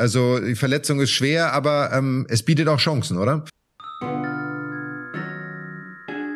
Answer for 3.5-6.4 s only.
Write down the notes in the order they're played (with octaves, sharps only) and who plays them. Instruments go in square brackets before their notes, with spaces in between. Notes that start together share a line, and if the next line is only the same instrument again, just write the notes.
[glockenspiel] D#6 E6
[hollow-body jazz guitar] B2 D3 [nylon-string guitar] B3 F4 [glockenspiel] C6 C#7
[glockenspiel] F6 A6
G#6
[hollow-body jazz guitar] D#3 F#3 C#4 [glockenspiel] E6 A6 A#6
[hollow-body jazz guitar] D4 F#4 G#4 [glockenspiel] G#6